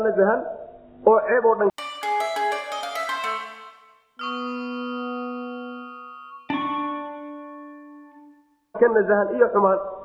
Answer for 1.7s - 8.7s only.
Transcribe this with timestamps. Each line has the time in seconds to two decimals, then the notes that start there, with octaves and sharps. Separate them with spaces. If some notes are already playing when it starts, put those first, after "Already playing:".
1.78 D5
2.03 G#4
2.20 E5
2.36 G#4
2.52 D5
2.72 D#5
2.83 F5
2.95 E5
3.09 C5
3.24 A3
4.19 B3 C#6 D#6 F6
6.50 D4 C#6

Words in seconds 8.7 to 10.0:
ka nasahan iyo xumaan